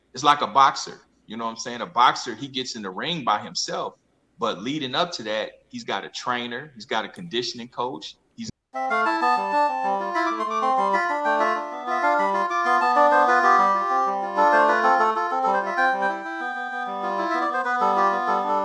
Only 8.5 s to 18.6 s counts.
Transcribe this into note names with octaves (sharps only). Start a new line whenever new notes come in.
C4 E5
A3 F5
E4 A5
B3 A5
G3
D4
C4
G3
F4
E4 B5
D6
A3
C6
A3 D6
C4 C6
G3 C6
F4 B5
D4 B5
A3 G5
F4 E5
D4
B3
F4 E5
D4 F5
G3 B5
F4 C6
F4 D6
B3 C6
B3 A5
D4 D5
B3 C5
F4 B4
B3 G4
G3
F4
C4
G3
F4
D4 A4
A3 C5
F4 B4
C4 A4
A3 A4
F4 A4
C4 A4
A4
G3
C5
F4 E5
C4 G5
G3
G5
E4
E4
B3
B3
B3
G3
F4
E4
E5
B3
D5
B3 C5
B3 B4
G3 A4
F4 G4
B3
G3 A4
D4 A4